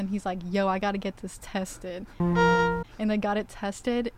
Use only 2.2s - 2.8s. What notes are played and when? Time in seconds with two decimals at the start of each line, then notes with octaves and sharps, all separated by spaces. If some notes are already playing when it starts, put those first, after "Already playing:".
Already playing: F3
2.36 A#4